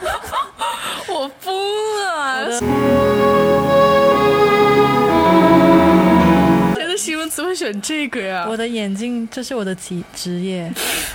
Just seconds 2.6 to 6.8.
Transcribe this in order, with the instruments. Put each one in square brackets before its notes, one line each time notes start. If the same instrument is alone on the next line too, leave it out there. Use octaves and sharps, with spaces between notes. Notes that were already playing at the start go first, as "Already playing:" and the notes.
Already playing: [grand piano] E2 B2 G#3
[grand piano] C#4 [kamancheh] C#5
[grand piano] E2
G#3
E2
E3
C#3
[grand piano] G#3 [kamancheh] C#5
[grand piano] E2
E3
[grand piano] C#3 [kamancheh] G#4
[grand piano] B3
G#3
C#3
C#3
B3
[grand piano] E2 [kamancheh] E4
[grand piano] F#3
C#3
C#4
E2
F#3
[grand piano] D#2 [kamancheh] E4
[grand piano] E3
C#3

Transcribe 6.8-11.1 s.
谁的形容词会选这个呀？我的眼睛，这是我的职职业，